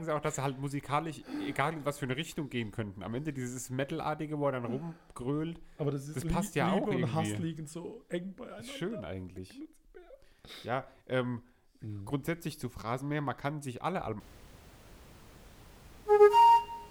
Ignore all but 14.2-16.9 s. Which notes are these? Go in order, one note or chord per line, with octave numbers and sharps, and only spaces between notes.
G#4
G#4
A#5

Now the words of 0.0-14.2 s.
sie auch, dass sie halt musikalisch, egal in was für eine Richtung gehen könnten. Am Ende dieses Metalartige, wo er dann rumgrölt, Aber das ist Das passt ja Liebe auch und Hass irgendwie. liegen so eng beieinander. ist schön eigentlich. Ja, ähm, grundsätzlich zu Phrasenmeer, man kann sich alle Alben